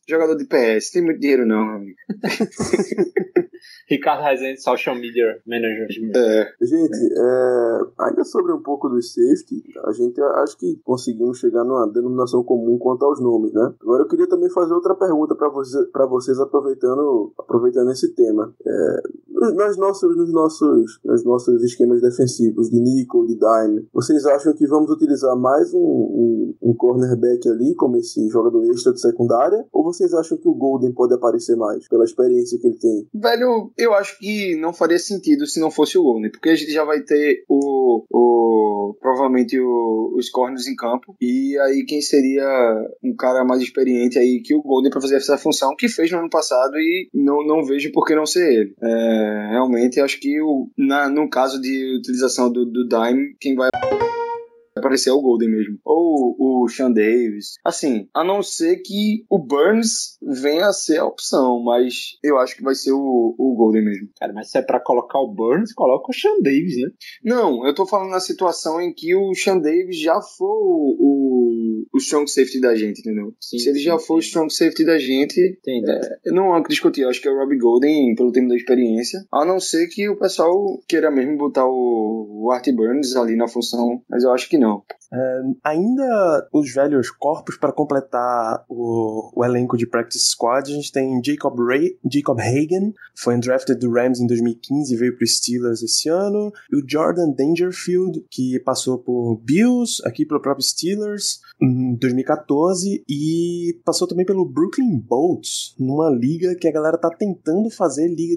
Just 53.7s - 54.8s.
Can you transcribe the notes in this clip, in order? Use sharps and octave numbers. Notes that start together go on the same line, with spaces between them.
F#5
C5
G#4
A#4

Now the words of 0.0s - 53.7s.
Jogador de PS. Tem muito dinheiro não, amigo. Ricardo Rezende, Social Media Manager. É, Gente, é, ainda sobre um pouco do safety, a gente acho que conseguimos chegar numa denominação comum quanto aos nomes, né? Agora eu queria também fazer outra pergunta para vocês, pra vocês aproveitando, aproveitando esse tema. É, nos, nossos, nos, nossos, nos nossos esquemas defensivos de nickel, de dime, vocês acham que vamos utilizar mais um, um, um cornerback ali, como esse jogador extra de secundária? Ou vocês acham que o Golden pode aparecer mais, pela experiência que ele tem? velho, eu acho que não faria sentido se não fosse o Golden, porque a gente já vai ter o, o provavelmente o, os corners em campo, e aí quem seria um cara mais experiente aí que o Golden para fazer essa função que fez no ano passado e não, não vejo por que não ser ele. É, realmente acho que o, na, no caso de utilização do, do Dime, quem vai